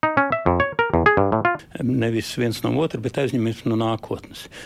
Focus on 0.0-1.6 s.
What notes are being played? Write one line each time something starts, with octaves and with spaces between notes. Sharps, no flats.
D#4
C#4
E5
F2
C#5
A#4
E2
G#4
G2
A2
F4